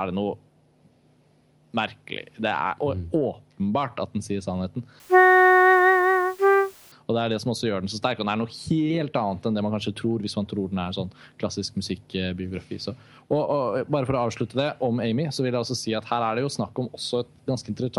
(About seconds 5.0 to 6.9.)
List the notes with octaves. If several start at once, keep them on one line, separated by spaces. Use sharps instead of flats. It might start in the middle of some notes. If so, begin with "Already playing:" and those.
F#4
G4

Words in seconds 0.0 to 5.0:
er det noe merkelig. Det er mm. Åpenbart at den sier sannheten.